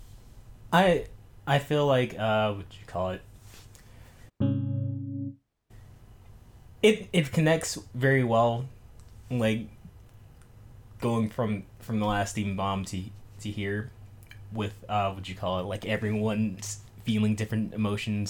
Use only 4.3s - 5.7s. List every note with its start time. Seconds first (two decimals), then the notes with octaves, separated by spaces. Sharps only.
4.40 G#2 C3 C#4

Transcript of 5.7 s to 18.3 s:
It it connects very well, like going from from the last Steven Bomb to to here, with uh, what you call it? Like everyone's feeling different emotions.